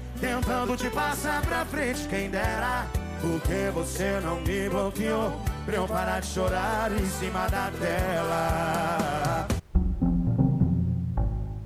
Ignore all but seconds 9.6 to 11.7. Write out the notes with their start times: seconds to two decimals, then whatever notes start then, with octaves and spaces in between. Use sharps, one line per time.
9.75 F#1 C#2 F#3
10.01 F#1 E2 F3 C4
10.27 A#2 F3
10.38 C3 D#3 F#3 C4
10.60 F2 B2 F3 F#3
11.17 G#1